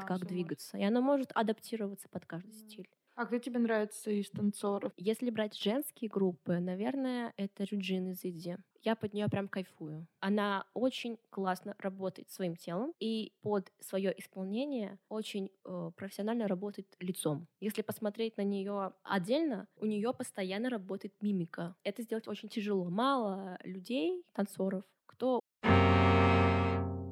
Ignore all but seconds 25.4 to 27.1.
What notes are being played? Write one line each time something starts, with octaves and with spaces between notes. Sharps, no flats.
F#2 C3 A#3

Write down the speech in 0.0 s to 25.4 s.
как двигаться, и оно может адаптироваться под каждый стиль. А кто тебе нравится из танцоров? Если брать женские группы, наверное, это Рюджин из Иди. Я под нее прям кайфую. Она очень классно работает своим телом и под свое исполнение очень э, профессионально работает лицом. Если посмотреть на нее отдельно, у нее постоянно работает мимика. Это сделать очень тяжело. Мало людей, танцоров, кто